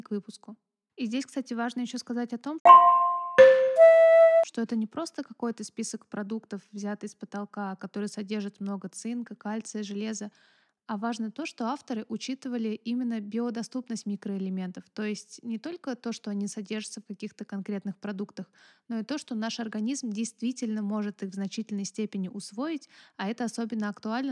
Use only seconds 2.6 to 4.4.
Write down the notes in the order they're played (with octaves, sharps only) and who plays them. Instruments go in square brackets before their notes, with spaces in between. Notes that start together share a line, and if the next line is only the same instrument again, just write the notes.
[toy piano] F5 B5 C6
[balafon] C5
[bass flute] E5